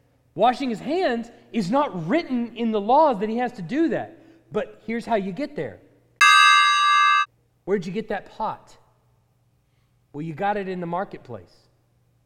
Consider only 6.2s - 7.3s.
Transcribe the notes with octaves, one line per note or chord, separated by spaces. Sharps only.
D6 D#6 G6 G#6 C7 E7